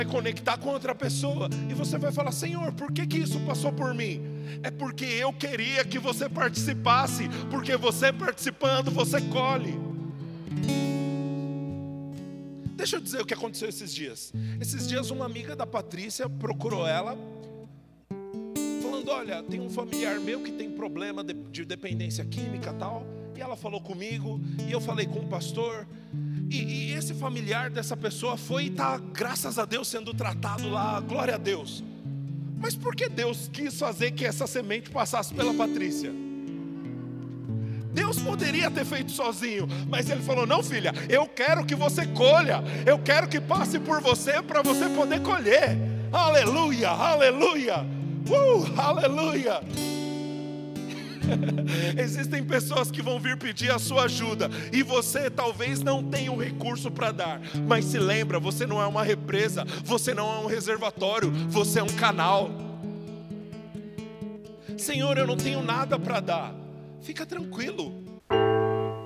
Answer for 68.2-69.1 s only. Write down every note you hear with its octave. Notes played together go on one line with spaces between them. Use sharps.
A2 G4 A4 F7